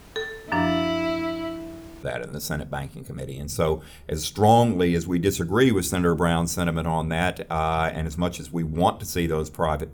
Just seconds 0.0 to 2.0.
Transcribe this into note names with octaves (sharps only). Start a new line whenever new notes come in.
A4
F#2 F3 D4 E4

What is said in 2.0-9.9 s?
that in the Senate Banking Committee. And so, as strongly as we disagree with Senator Brown's sentiment on that, uh, and as much as we want to see those private